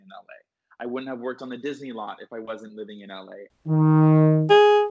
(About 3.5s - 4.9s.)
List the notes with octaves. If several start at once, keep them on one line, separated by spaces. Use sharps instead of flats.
D#3
G#4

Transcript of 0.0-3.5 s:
in LA. I wouldn't have worked on the Disney lot if I wasn't living in LA.